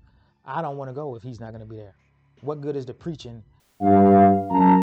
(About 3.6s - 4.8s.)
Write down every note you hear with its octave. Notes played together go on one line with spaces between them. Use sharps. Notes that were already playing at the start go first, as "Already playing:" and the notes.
G2 F5
F#2 A5 A#5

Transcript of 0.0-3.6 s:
I don't want to go if he's not going to be there. What good is the preaching